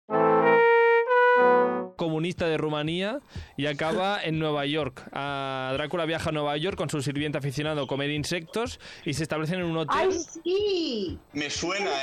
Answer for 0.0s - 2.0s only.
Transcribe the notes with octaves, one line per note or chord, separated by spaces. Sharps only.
A2 E3 A3 C4 A4
A#4
B4
A2 F#3 B3